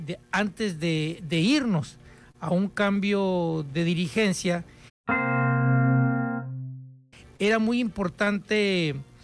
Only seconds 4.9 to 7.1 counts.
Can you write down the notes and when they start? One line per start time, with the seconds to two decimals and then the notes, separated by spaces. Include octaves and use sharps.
5.09 C3 A#3 C4 C5